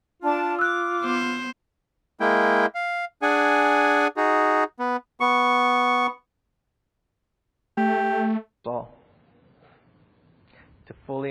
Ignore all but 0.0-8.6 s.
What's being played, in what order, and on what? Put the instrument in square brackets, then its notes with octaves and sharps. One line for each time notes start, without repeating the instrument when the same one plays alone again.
[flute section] D4 A5 [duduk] F4
[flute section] D6 [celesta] E6 F#6
[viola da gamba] B3 C5
[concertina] G#3 A#3 E4 G5
F5
D4 G#4 F#5 G#5
D#4 F#4 G#4
B3
B3 C#6
[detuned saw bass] A3 [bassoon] G4